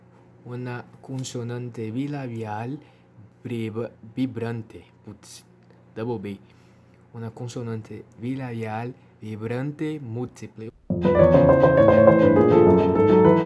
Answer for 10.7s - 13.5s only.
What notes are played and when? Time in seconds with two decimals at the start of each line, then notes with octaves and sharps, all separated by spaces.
10.90 F2
11.05 F2 B4
11.15 D5
11.19 E2 C#5
11.34 C#3 C5
11.49 E3 C5
11.63 E3 C5
11.77 A2 C#5
11.88 C5
11.93 A2 C#5
12.07 E3 C5
12.22 G2 B4
12.36 A#2 G#4
12.51 F3 A4
12.67 F#2
12.80 F#2
12.95 G#2 A4
13.09 F#3 A4
13.24 E3 B4